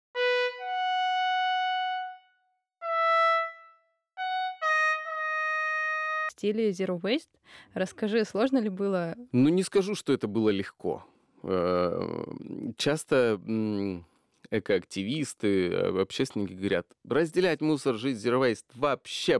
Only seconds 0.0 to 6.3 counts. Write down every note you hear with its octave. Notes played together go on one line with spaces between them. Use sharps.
B4
F#5
E5
F#5
D#5
D#5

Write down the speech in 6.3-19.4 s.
стиле Zero Waste. Расскажи, сложно ли было? Ну, не скажу, что это было легко. Э, часто экоактивисты, э, общественники говорят, разделять мусор, жить zero waste вообще